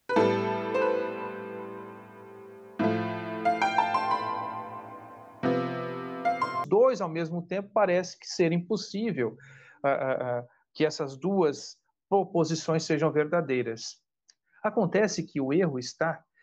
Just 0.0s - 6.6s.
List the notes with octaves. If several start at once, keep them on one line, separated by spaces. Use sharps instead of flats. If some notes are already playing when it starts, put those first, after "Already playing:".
B4
A2 G3 B3 A4
C5
B4
A2 F3 A3
F5
G5
A5
C6
B5
C3 F3 B3
F5
C6